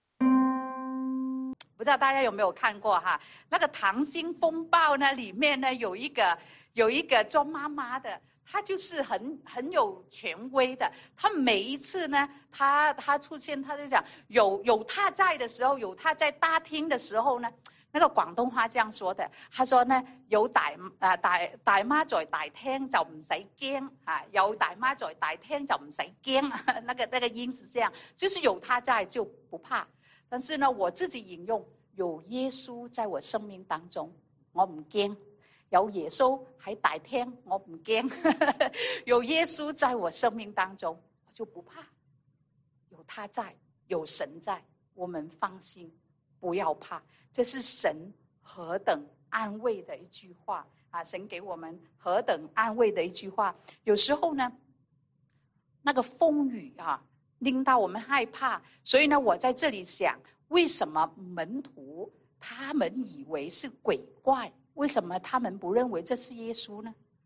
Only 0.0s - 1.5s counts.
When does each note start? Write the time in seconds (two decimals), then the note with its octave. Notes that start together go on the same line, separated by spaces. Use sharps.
0.20 C4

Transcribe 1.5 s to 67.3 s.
不知道大家有没有看过哈？那个《溏心风暴》呢，里面呢有一个有一个做妈妈的。他就是很很有权威的，他每一次呢，他他出现，他就讲有有他在的时候，有他在大厅的时候呢，那个广东话这样说的，他说呢，有大啊大大妈在大厅就唔使惊啊，有大妈在大厅就唔使惊，那个那个音是这样，就是有他在就不怕。但是呢，我自己引用，有耶稣在我生命当中，我唔惊。有耶稣喺大厅，我唔惊；有耶稣在我生命当中，我就不怕。有他在，有神在，我们放心，不要怕。这是神何等安慰的一句话啊！神给我们何等安慰的一句话。有时候呢，那个风雨啊，令到我们害怕。所以呢，我在这里想，为什么门徒他们以为是鬼怪？为什么他们不认为这是耶稣呢？